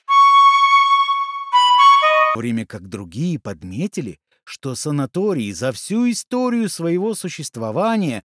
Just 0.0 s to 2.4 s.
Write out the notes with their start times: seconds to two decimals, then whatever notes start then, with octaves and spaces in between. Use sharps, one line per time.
0.09 C#6
1.53 B5
1.78 C#6
2.02 D#5